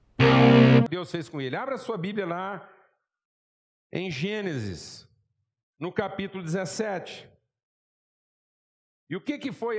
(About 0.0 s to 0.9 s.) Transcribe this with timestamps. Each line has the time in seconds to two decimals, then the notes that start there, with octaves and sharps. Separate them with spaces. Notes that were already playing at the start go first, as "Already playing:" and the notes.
0.20 C2 A#3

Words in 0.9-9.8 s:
Deus fez com ele. Abra sua Bíblia lá em Gênesis, no capítulo 17. E o que, que foi